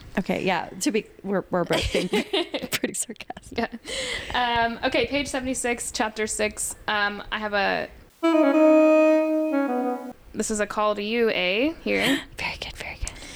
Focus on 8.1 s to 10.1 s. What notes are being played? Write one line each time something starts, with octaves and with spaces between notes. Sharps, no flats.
E4
D#4
C#4
D#4
C#4
B3
B3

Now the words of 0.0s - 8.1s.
Okay, yeah. To be, we're, we're both being pretty sarcastic. Yeah. Um, okay, page 76, chapter 6. Um, I have a,